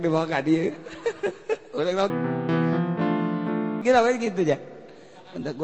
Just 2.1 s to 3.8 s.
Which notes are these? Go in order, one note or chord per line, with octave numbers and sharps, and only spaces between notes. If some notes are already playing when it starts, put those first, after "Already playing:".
Already playing: C3 E3 B3
C3
E3 B3
F3
A3 D4 F4
F3
A3 D4 F4